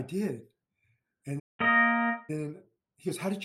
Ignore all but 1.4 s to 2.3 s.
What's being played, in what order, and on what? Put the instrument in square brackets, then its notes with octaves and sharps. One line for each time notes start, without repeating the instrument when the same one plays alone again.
[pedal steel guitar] A#3 A#4 D#5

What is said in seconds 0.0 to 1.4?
did. And